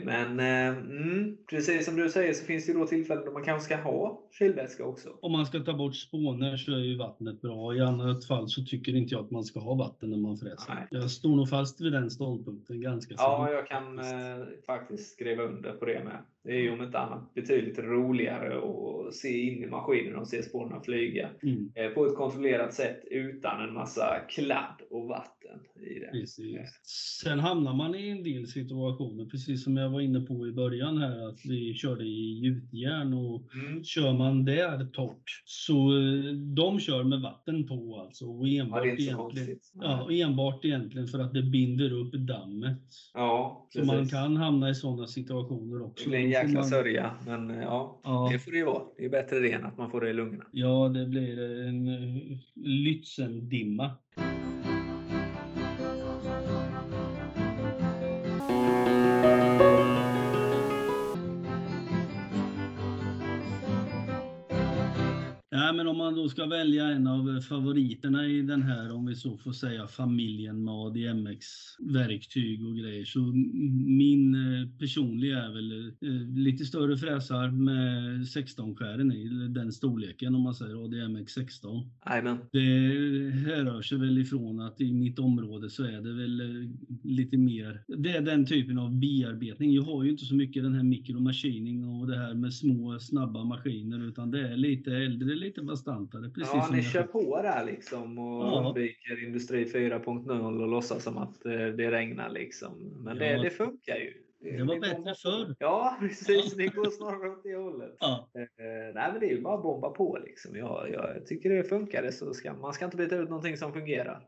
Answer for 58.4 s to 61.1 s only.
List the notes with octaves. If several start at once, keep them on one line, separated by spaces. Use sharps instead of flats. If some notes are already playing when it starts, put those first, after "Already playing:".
Already playing: C#4
B2
F#3
B2
F#3
B2 D#5
B2
B2 C#5
B2
B4
G#4
G#3
C#4
G#4
B4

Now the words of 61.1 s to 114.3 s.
Nej, men om man då ska välja en av favoriterna i den här, om vi så får säga, familjen med ADMX-verktyg och grejer. Så min eh, personliga är väl eh, lite större fräsar med 16-skären i, den storleken om man säger ADMX 16. Amen. Det härrör sig väl ifrån att i mitt område så är det väl eh, lite mer, det är den typen av bearbetning. Jag har ju inte så mycket den här mikromaskining och det här med små snabba maskiner utan det är lite äldre lite bastantare. Precis ja, ni kör på där liksom och ja. undviker Industri 4.0 och låtsas som att eh, det regnar liksom. Men det, ja. det funkar ju. Det var bättre förr. Ja, precis. Det går snarare åt det hållet. Ja. Eh, nej, men det är ju bara att bomba på. Liksom. Jag, jag tycker det funkar. Så ska, man ska inte byta ut någonting som fungerar.